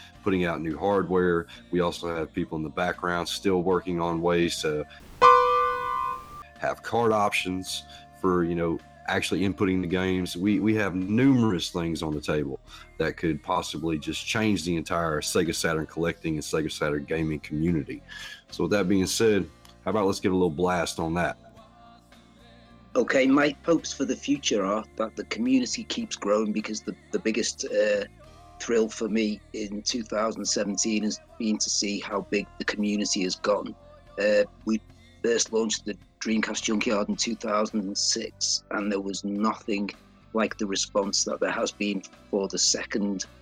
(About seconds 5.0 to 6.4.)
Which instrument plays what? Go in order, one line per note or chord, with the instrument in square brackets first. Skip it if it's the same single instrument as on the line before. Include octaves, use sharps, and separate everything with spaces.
[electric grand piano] B4 C6 D6